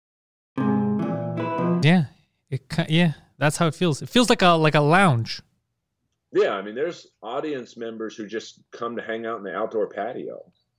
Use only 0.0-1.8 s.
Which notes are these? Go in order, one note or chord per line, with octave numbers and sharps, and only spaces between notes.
G#2 C3
A#2 E3
E4 B4
B2 F3